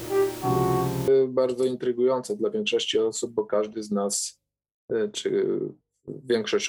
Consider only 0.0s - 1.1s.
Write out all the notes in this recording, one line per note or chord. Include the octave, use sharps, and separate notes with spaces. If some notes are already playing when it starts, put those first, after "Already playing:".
Already playing: A#2 F#3 A#3 D#4
G4
C#2 C3 F3 G#3 F#4